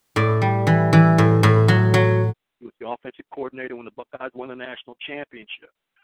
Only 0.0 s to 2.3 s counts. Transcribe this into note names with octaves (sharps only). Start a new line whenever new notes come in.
A2 D5
G3
E3
E3
A2
A2
F#3
F#3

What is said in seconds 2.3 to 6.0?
He was the offensive coordinator when the Buckeyes won the national championship.